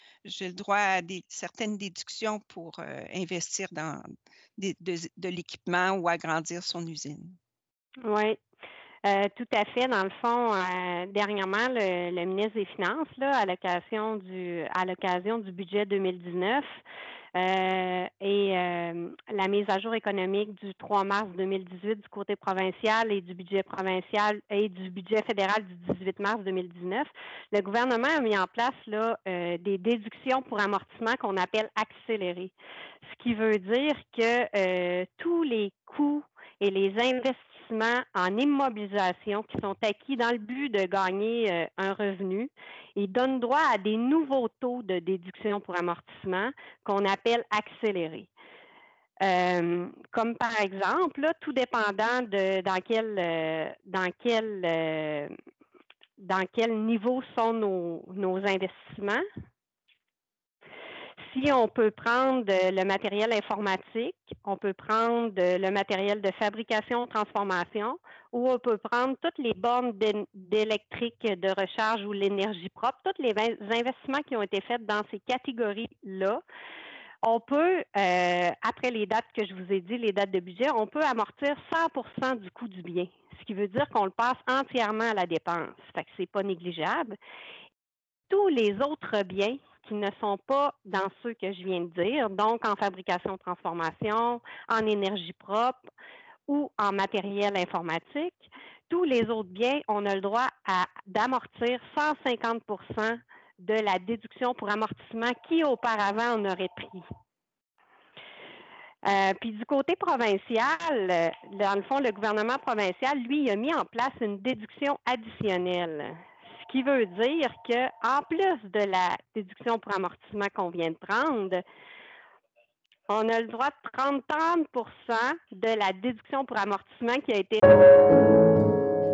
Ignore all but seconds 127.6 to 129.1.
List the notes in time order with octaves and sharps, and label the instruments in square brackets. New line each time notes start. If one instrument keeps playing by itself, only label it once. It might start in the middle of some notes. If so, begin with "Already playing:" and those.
[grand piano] G#2 [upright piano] C#5
[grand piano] E3 A3 C#4
G#2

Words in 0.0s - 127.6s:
j'ai le droit à certaines déductions pour investir dans de l'équipement ou agrandir son usine? Oui, euh, tout à fait. Dans le fond, euh, dernièrement, le, ministre des Finances, là, à l'occasion du à l'occasion du budget 2019 euh, et la mise à jour économique du 3 mars 2018 du côté provincial et du budget provincial et du budget fédéral du 18 mars 2019, le gouvernement a mis en place là des déductions pour amortissement qu'on appelle accélérées. Ce qui veut dire que tous les coûts et les investissements en immobilisation qui sont acquis dans le but de gagner euh, un revenu et donnent droit à des nouveaux taux de déduction pour amortissement qu'on appelle accélérés. Euh, comme par exemple, tout dépendant de dans quel euh, dans quel dans quel niveau sont nos investissements, si on peut prendre le matériel informatique, on peut prendre le matériel de fabrication, transformation, ou on peut prendre toutes les bornes d'électrique de recharge ou l'énergie propre, tous les investissements qui ont été faits dans ces catégories-là. On peut, euh, après les dates que je vous ai dit, les dates de budget, on peut amortir 100% du coût du bien, ce qui veut dire qu'on le passe entièrement à la dépense. Fait que c'est pas négligeable. Tous les autres biens qui ne sont pas dans ceux que je viens de dire, donc en fabrication transformation, en énergie propre ou en matériel informatique. Tous les autres biens, on a le droit d'amortir 150% de la déduction pour amortissement qui auparavant on aurait pris. Euh, puis du côté provincial, dans le fond, le gouvernement provincial, lui, a mis en place une déduction additionnelle qui veut dire que en plus de la déduction pour amortissement qu'on vient de prendre, on a le droit de prendre 30% de la déduction pour amortissement qui a été